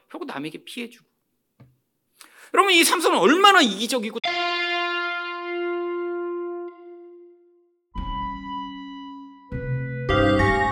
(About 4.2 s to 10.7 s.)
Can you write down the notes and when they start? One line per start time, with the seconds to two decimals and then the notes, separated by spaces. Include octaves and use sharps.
4.26 F4 F5
7.95 G3 C#4 B5
9.52 C3 A3 B4
10.09 G2 C#4 D#4 G4 C5 F5
10.39 G#2 A3 G#5 C#6 A#6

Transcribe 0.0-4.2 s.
결국 남에게 피해주고 여러분 이 삼손은 얼마나 이기적이고